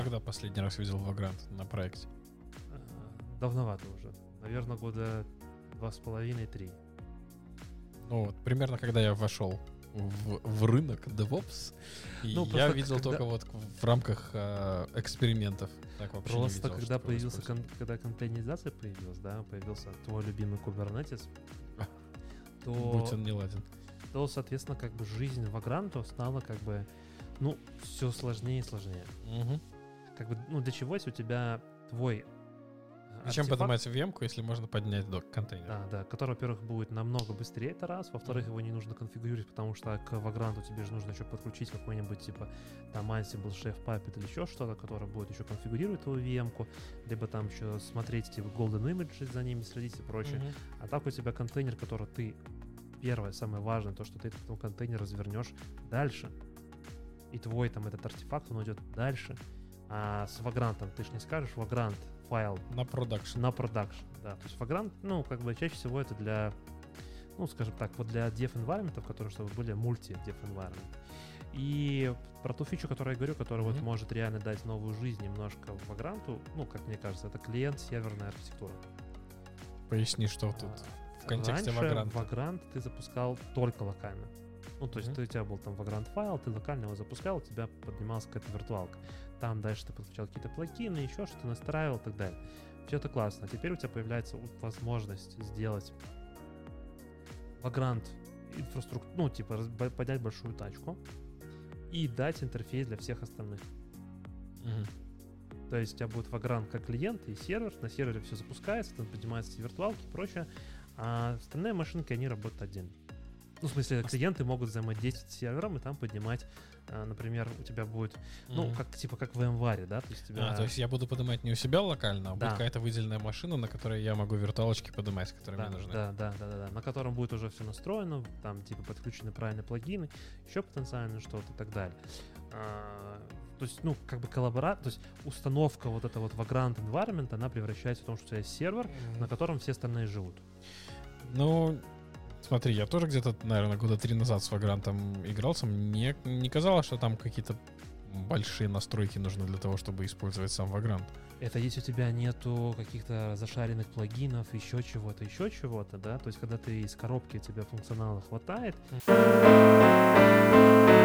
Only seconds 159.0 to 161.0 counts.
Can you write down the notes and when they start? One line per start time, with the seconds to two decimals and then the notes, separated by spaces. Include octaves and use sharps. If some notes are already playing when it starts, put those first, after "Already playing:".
159.08 A2 G3 A#3
159.43 A2 A3 C4 D#4
159.78 F#3 C4 D#4
160.14 A2 G3 D4
160.50 A2 A3 C4 D#4
160.86 A2 F#3 A3 D#4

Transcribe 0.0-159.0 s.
когда последний раз видел Vagrant на проекте? э, Давновато уже. Наверное, года два с половиной-три. Ну, вот примерно когда я вошел в, в рынок DevOps, Ну, я видел когда- только вот в рамках э, экспериментов. Так вообще не Просто видел, когда появился, кон- когда контейнеризация появилась, да, появился твой любимый Kubernetes, то, Будь он не ладен. то, соответственно, как бы жизнь в Vagrant стала как бы, ну, все сложнее и сложнее. Мгм. Как бы, ну, для чего, если у тебя твой Зачем артефакт- поднимать VM-ку, если можно поднять док контейнер? Да, да, который, во-первых, будет намного быстрее, это раз. Во-вторых, его не нужно конфигурировать, потому что к Vagrant тебе же нужно еще подключить какой-нибудь, типа, там Ansible, Chef Puppet или еще что-то, которое будет еще конфигурировать твою VM-ку, либо там еще смотреть, типа, Golden Image за ними следить и прочее. Мгм. А так у тебя контейнер, который ты, первое, самое важное, то, что ты этот контейнер развернешь дальше. И твой там этот артефакт, он уйдет дальше. А с Vagrant ты же не скажешь, Vagrant файл На продакшн. на продакшн, да. То есть Vagrant, ну, как бы чаще всего это для, ну, скажем так, вот для dev environment, которые чтобы были multi dev environment. И про ту фичу, которую я говорю, которая вот Мгм. может реально дать новую жизнь немножко Vagrant, ну, как мне кажется, это клиент-серверная архитектура. Поясни, что тут А, в контексте Раньше Vagrant. Vagrant ты запускал только локально. Ну, то есть Мгм. ты, у тебя был там Vagrant файл, ты локально его запускал, у тебя поднималась какая-то виртуалка. Там дальше ты подключал какие-то плагины, еще что-то настраивал и так далее. Все это классно. Теперь у тебя появляется возможность сделать Vagrant инфраструктуру, ну, типа поднять большую тачку и дать интерфейс для всех остальных. Мгм. То есть у тебя будет Vagrant как клиент и сервер, на сервере все запускается, там поднимаются виртуалки и прочее, а остальные машинки, они работают отдельно. Ну, в смысле, клиенты могут взаимодействовать с сервером и там поднимать, а, например, у тебя будет, ну, Мгм. как типа как в VMware, да, то есть тебя... А, то есть я буду поднимать не у себя локально, а Да. будет какая-то выделенная машина, на которой я могу виртуалочки поднимать, которые да, мне нужны. Да, да, да, да, да, на котором будет уже все настроено, там типа подключены правильные плагины, еще потенциально что-то и так далее. А, то есть, ну, как бы коллаборат, то есть установка вот этого вот Vagrant environment, она превращается в том, что у тебя есть сервер, Мгм. на котором все остальные живут. Ну, смотри, я тоже где-то, наверное, года три назад с Вагрантом игрался. Мне не казалось, что там какие-то большие настройки нужны для того, чтобы использовать сам Vagrant. Это если у тебя нету каких-то зашаренных плагинов, еще чего-то, еще чего-то, да, то есть когда ты из коробки у тебя функционала хватает,